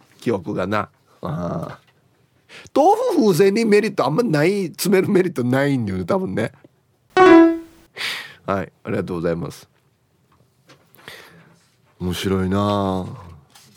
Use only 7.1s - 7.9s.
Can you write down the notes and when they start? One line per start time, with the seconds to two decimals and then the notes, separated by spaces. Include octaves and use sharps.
7.17 F#4
7.26 E4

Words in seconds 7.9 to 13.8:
はいありがとうございます面白いな。